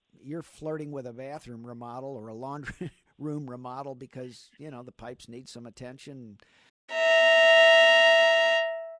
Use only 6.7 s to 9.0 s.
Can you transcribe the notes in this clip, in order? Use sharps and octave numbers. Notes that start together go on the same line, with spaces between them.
E5 A#5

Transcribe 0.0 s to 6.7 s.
you're flirting with a bathroom remodel or a laundry room remodel because you know the pipes need some attention